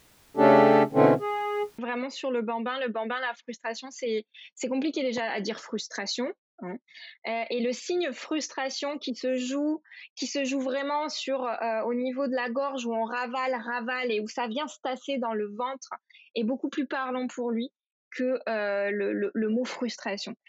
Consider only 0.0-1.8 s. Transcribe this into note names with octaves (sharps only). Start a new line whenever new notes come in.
C#3 A3 C#4 D4 G4 A4
B2 D3 E3 A3 C4 C#4
G#4